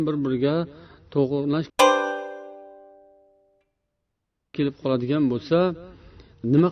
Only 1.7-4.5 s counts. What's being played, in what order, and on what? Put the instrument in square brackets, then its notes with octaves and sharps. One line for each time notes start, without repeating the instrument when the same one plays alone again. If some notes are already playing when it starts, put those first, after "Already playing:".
[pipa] D4 G4 B4 C5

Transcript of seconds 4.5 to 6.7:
kelib qoladigan bo'lsa nima